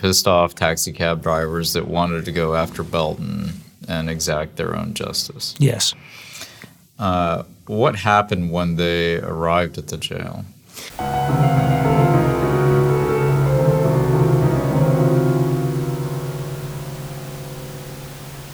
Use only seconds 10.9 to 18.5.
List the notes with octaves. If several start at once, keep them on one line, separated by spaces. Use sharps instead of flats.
C#2 F#5
F#5
C3 D#3 F#5
F5
C#2 F#5
F5
C3 D#3 A4
F4
C#2 D#4
C#3 F#4
C#2
A4
C#3
A4
C2
C5
C3 D#3
A4
C2 F#4
C3 D#3 F4
C#2 D#4
C#4
C3 D#3 C4
F#4
F4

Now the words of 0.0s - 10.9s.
pissed off taxi cab drivers that wanted to go after Belton and exact their own justice. Yes. Uh, what happened when they arrived at the jail?